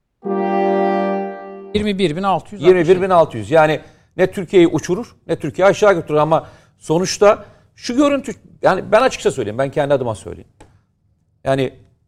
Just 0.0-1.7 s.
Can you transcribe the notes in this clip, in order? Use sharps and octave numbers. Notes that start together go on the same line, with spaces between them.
G3 A#3 D4 F4 G4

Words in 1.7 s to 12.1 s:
21.600. 21.600 yani ne Türkiye'yi uçurur ne Türkiye aşağı götürür ama sonuçta şu görüntü yani ben açıkça söyleyeyim ben kendi adıma söyleyeyim. Yani